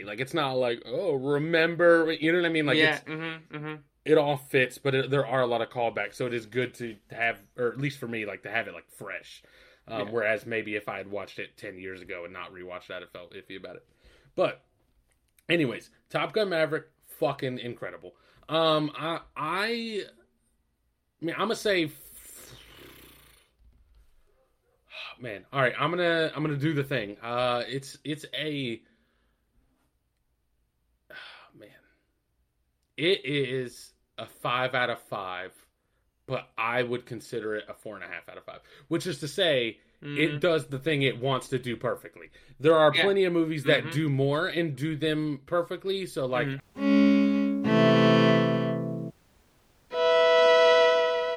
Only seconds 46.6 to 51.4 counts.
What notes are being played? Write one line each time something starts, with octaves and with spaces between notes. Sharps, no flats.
G#3 C#4
C3 E3 A3
B4 E5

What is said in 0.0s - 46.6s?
Like it's not like oh remember you know what I mean? Like yeah. it's Mm-hmm, mm-hmm. it all fits, but it, there are a lot of callbacks, so it is good to have, or at least for me, like to have it like fresh. Um, Yeah. Whereas maybe if I had watched it ten years ago and not rewatched that, it felt iffy about it. But, anyways, Top Gun Maverick, fucking incredible. Um, I, I, I mean, I'm gonna say, man. All right, I'm gonna, I'm gonna do the thing. Uh, it's, it's a, man. It is a five out of five, but I would consider it a four and a half out of five. Which is to say, it does the thing it wants to do perfectly. There are Yeah. plenty of movies that Mhm. do more and do them perfectly, so like Mhm.